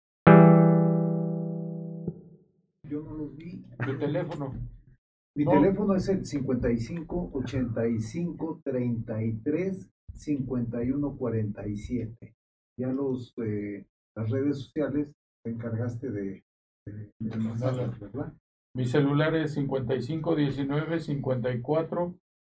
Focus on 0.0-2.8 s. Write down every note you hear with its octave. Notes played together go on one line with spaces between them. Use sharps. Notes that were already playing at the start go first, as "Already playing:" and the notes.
E3 G3 G#4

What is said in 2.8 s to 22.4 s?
Yo no los vi. Tu teléfono. Mi No. teléfono es el 55 85 33 51 47. Ya los eh, las redes sociales te encargaste de, de, de mandarlas, ¿verdad? Mi celular es 55 19 54